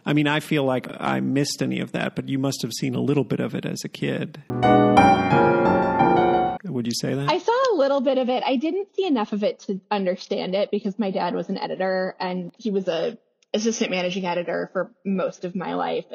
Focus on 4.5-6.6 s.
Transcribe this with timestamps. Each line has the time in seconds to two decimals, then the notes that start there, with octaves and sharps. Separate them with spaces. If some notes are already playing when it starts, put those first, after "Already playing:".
Already playing: B2 G#3 B3 D4
4.62 G#3 B3 D4 F#5
4.97 F#2 G5
5.30 C#3 F3 A#3 G#5
5.65 F#2 A5
5.82 A5
5.99 C#3 F3 A#3 G5
6.17 F#5
6.33 F#5